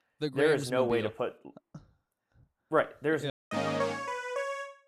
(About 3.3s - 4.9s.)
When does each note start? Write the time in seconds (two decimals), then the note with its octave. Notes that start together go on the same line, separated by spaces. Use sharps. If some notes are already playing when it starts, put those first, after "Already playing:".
3.51 G#2 D#3 A#3 C#4 D#5
3.80 C#5
4.07 B4
4.36 C#5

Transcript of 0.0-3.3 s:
The there is no way to put right there's Yeah.